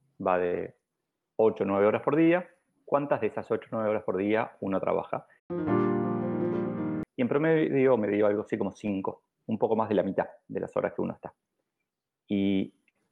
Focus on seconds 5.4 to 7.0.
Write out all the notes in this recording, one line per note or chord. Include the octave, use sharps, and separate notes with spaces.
F3
D#3
A#2 D3 G3 D4 F4
F3
F3
D#3
F3
G3
F3
D#3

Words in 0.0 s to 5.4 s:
va de 8 o 9 horas por día. ¿Cuántas de esas 8 o 9 horas por día uno trabaja?